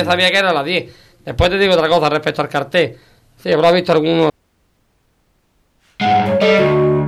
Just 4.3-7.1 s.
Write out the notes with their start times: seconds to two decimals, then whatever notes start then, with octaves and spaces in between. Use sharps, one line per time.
6.01 G2 G#3 F#5
6.27 C#5
6.41 G3 A4 D#5
6.58 D2 F#4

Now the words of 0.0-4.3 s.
sabía que era a las 10. Después te digo otra cosa respecto al cartel. Sí, habrá visto alguno